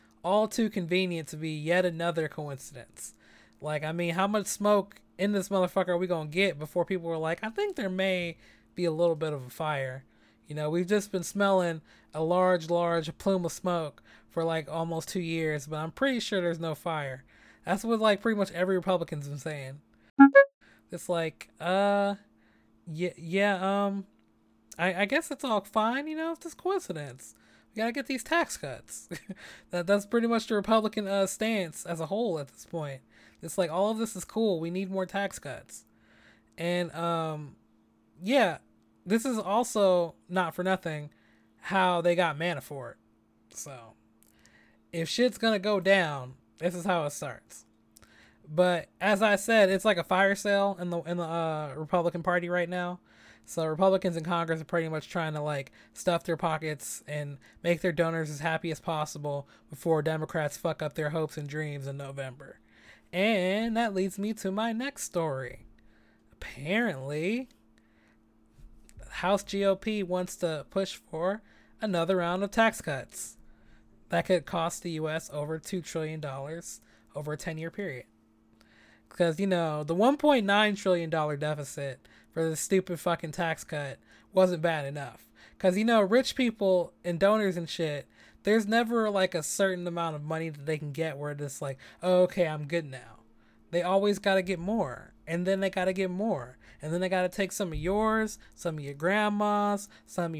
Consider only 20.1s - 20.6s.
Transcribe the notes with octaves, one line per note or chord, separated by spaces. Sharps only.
C#4
C#5